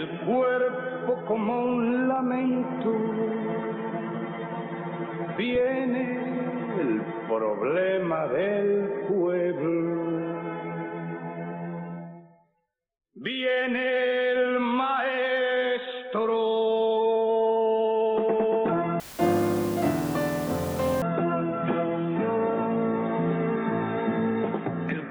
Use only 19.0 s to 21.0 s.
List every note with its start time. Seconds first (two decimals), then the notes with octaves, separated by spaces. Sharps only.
19.19 G#1 G#2 F3 B3 D4 F4 F5
19.77 F5
19.82 E1 E2 D3 E4 E5
20.15 D4 D5
20.47 F1 F2 D3 A3 C4
20.79 C4 C5